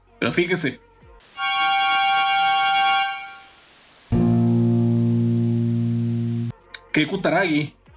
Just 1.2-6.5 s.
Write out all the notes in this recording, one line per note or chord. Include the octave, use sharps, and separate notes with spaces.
G5 C#6 F6
A#2 F3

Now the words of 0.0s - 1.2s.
Pero fíjese